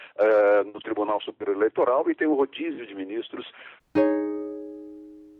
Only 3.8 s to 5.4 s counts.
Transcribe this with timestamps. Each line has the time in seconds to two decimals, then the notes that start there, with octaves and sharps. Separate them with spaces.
3.95 D#4 G#4 C#5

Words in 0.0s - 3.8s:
uh, no Tribunal Superior Eleitoral e tem um rodízio de ministros